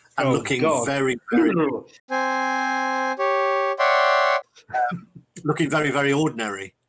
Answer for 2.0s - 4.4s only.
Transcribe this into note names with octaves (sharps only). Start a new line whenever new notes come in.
C4 C5 G#5
G4 C#5
C#5 D5 E5 F#5 G5 C6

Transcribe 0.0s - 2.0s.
and oh, looking God. very, very